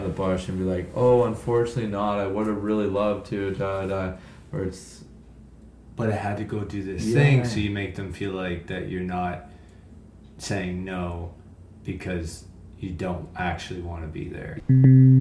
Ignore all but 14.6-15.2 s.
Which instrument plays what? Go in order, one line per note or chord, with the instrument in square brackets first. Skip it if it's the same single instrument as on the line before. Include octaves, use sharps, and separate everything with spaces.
[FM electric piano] C3
C3